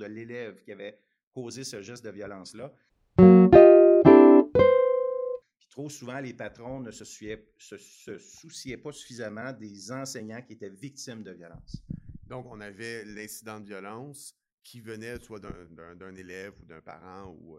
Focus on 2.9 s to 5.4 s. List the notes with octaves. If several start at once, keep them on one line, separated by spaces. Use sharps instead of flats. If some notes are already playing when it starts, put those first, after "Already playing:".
F#3 A#3
F4 G4 D#5
C4 D4 E4 G4 A4
B4 C5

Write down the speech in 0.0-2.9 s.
de l'élève qui avait causé ce geste de violence-là.